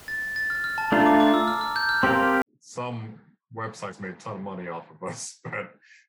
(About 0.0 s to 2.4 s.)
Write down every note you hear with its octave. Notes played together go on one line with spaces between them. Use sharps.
A6
A6
F6
F6
A5
A3 D4 F4 A#5
D6
D6
E6
F6
F6
G6
F6
C4 G4 A#4 F5 C6